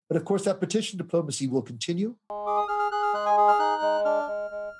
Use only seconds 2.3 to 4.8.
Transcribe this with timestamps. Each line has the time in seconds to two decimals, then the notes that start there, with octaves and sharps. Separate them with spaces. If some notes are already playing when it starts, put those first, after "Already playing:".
Already playing: G#3
2.46 G#4 D6
2.57 D#6
2.68 G#4 F6
2.79 F6
2.91 G#4 F#6
3.03 F6
3.14 G#3 F#6
3.26 G#5
3.37 G#4
3.48 F6
3.59 D#4 F#6
3.82 G#3
4.05 D4 F6
4.27 G#3
4.51 G#3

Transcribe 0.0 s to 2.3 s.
But of course, that partition diplomacy will continue.